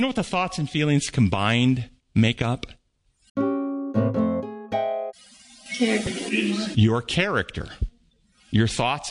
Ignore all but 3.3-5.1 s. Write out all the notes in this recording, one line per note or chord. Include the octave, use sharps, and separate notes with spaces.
C#4 F#4 G4
A2 C3 A#3 B3 B4
F2 A3 C5
G#4
G#4 C5 D#5 E5 F#5 G5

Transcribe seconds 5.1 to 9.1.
Character. Your character. Your thoughts